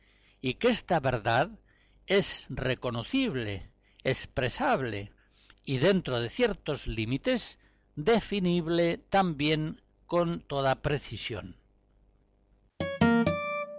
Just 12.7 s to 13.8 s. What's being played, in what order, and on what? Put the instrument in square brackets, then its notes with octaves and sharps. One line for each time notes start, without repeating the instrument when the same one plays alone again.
[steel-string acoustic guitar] C#5
A#3
D5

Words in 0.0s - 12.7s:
y que esta verdad es reconocible, expresable y dentro de ciertos límites definible también con toda precisión.